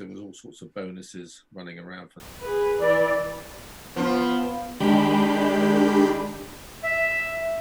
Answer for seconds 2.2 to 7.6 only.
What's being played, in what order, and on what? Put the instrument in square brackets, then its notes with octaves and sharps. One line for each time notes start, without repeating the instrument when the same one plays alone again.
[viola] G#4 B4
[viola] E3 [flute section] D5
[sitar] F3 F4 [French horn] B3
[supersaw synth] D#3 G#3 D4 G4 B5 G6
[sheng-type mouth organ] E5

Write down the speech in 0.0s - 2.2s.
There was all sorts of bonuses running around for